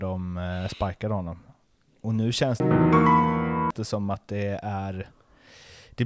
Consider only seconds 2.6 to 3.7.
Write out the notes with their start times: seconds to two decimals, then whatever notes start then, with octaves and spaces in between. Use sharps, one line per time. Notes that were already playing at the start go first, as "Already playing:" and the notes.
Already playing: C3 D#3 F#3
2.71 E2
2.92 A#3 C#6
3.06 B5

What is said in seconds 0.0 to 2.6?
de eh, sparkade honom. Och nu känns